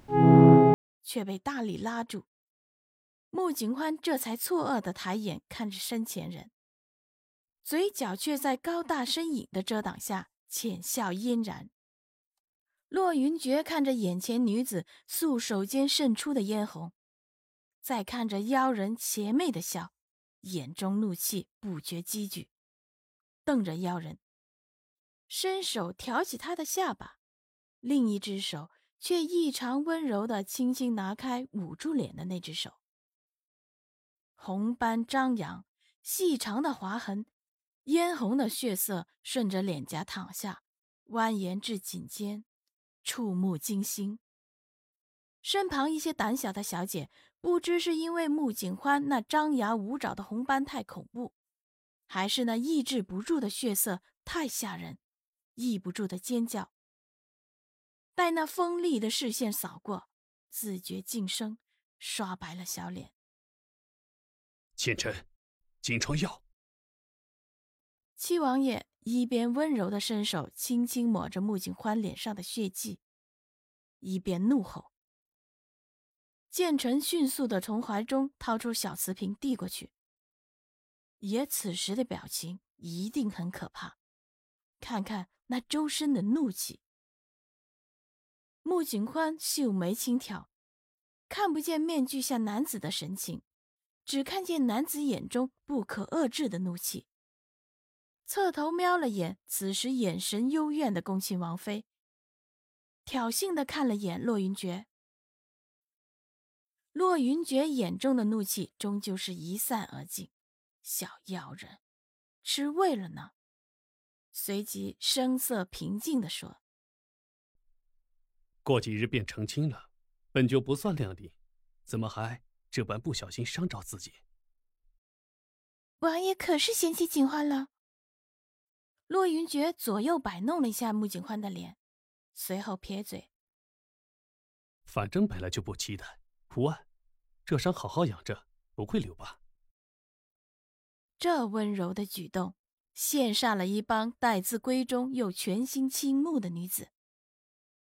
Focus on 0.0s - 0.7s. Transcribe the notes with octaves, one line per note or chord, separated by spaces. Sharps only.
C3 E3 G#4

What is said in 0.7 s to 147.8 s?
却被大力拉住。穆景欢这才错愕的抬眼看着身前人，嘴角却在高大身影的遮挡下。浅笑嫣然。洛云珏看着眼前女子素手间渗出的嫣红，再看着妖人邪魅的笑，眼中怒气不觉积聚，瞪着妖人，伸手挑起她的下巴，另一只手却异常温柔的轻轻拿开捂住脸的那只手。红斑张扬，细长的划痕。嫣红的血色顺着脸颊淌下，蜿蜒至颈间，触目惊心。身旁一些胆小的小姐，不知是因为穆景欢那张牙舞爪的红斑太恐怖，还是那抑制不住的血色太吓人，抑不住的尖叫。待那锋利的视线扫过，自觉噤声，刷白了小脸。剑臣，金疮药。七王爷一边温柔的伸手轻轻抹着穆景欢脸上的血迹，一边怒吼。建成迅速的从怀中掏出小瓷瓶递过去。爷此时的表情一定很可怕，看看那周身的怒气。穆景欢秀眉轻挑，看不见面具下男子的神情，只看见男子眼中不可遏制的怒气。侧头瞄了眼，此时眼神幽怨的恭亲王妃，挑衅的看了眼洛云珏。洛云珏眼中的怒气终究是一散而尽。小妖人，吃味了呢？随即声色平静的说：“过几日便成亲了，本就不算靓丽，怎么还这般不小心伤着自己？”王爷可是嫌弃景欢了？骆云珏左右摆弄了一下穆景欢的脸，随后撇嘴：“反正本来就不期待，无碍，这伤好好养着，不会留疤。”这温柔的举动，羡煞了一帮待字闺中又全心倾慕的女子。